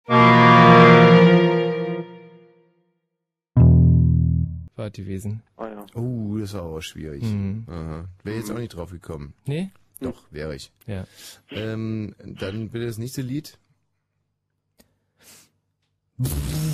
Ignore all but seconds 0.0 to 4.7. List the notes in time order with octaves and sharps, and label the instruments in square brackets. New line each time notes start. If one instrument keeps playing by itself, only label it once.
[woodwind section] B2 A#3 [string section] E3 F3 A#4
[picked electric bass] E2 B2